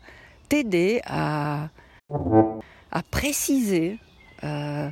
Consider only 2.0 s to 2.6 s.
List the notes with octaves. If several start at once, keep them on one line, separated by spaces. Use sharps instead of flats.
D3
F#2
F2
A2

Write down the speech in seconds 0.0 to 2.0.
t'aider à,